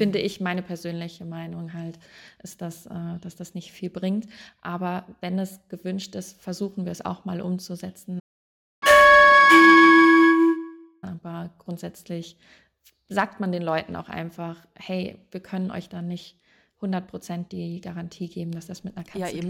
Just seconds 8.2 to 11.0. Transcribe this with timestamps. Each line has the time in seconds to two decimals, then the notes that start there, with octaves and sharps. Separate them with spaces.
8.87 D5 C#6 G#6
9.50 E4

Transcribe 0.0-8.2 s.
finde ich, meine persönliche Meinung halt, ist, dass, äh, dass das nicht viel bringt. Aber wenn es gewünscht ist, versuchen wir es auch mal umzusetzen.